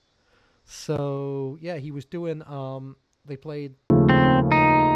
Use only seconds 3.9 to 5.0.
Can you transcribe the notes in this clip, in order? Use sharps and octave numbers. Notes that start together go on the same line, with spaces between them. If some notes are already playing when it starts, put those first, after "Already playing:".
Already playing: D#2 C#3 F3 A3
C4
D#4